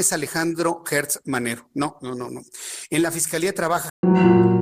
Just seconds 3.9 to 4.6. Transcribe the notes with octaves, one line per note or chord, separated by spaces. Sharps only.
F#3
A#2